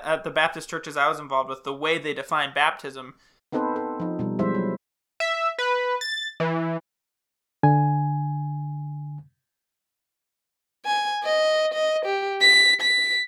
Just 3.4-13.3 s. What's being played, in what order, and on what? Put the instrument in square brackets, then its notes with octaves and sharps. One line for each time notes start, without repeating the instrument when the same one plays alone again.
[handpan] B3 C4 D#4 A4 B4 C5
A4
F3 D#4
B2 G3
F3 G3 G#3 E4 C5 E5
F#3
[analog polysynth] E5
B4
A6
E3
[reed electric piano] D3 G#5
[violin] G#5
D#5
D#5
G4
B6
B6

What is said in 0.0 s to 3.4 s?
at the Baptist churches I was involved with, the way they define baptism